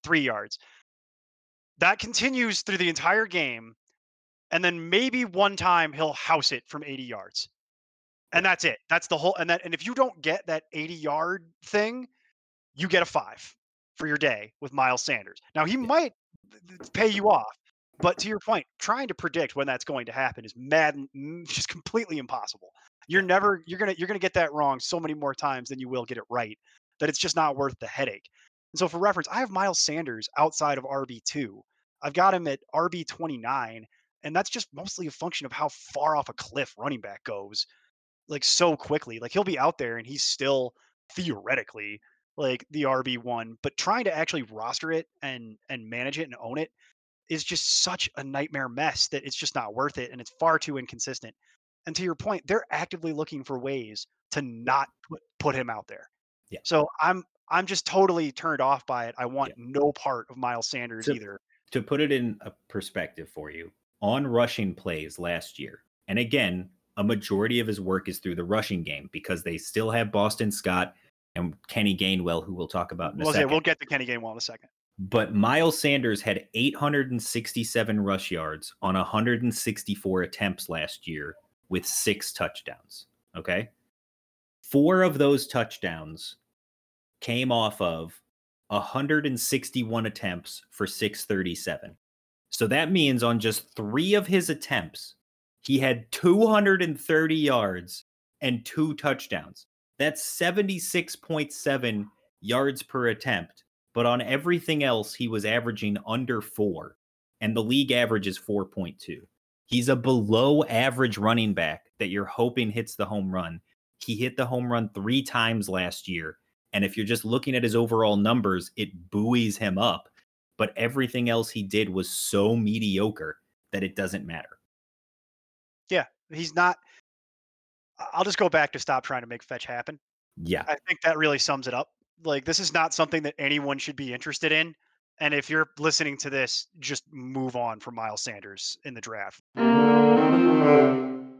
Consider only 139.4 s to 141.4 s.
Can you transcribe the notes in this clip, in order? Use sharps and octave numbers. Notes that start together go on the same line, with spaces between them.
C3 A#3
D3
D3
D#3 C4
F3
D#3
D3
C3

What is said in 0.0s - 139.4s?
three yards. That continues through the entire game and then maybe one time he'll house it from 80 yards. And that's it. That's the whole and that and if you don't get that 80 yard thing, you get a 5 for your day with Miles Sanders. Now he might pay you off, but to your point, trying to predict when that's going to happen is mad just completely impossible. You're never you're to you're going to get that wrong so many more times than you will get it right that it's just not worth the headache. And so for reference, I have Miles Sanders outside of RB2. I've got him at RB29 and that's just mostly a function of how far off a cliff running back goes, like so quickly. Like he'll be out there and he's still theoretically like the RB one, but trying to actually roster it and and manage it and own it is just such a nightmare mess that it's just not worth it and it's far too inconsistent. And to your point, they're actively looking for ways to not put, put him out there. Yeah. So I'm I'm just totally turned off by it. I want yeah. no part of Miles Sanders to, either. To put it in a perspective for you, on rushing plays last year. And again, a majority of his work is through the rushing game because they still have Boston Scott and Kenny Gainwell, who we'll talk about in a we'll second. Say, we'll get to Kenny Gainwell in a second. But Miles Sanders had 867 rush yards on 164 attempts last year with six touchdowns. Okay. Four of those touchdowns came off of 161 attempts for 637. So that means on just three of his attempts, he had 230 yards and two touchdowns. That's 76.7 yards per attempt. But on everything else, he was averaging under four, and the league average is 4.2. He's a below average running back that you're hoping hits the home run. He hit the home run three times last year. And if you're just looking at his overall numbers, it buoys him up but everything else he did was so mediocre that it doesn't matter. Yeah, he's not. I'll just go back to stop trying to make fetch happen. Yeah. I think that really sums it up Like this is not something that anyone should be interested in. And if you're listening to this, just move on from Miles Sanders in the draft.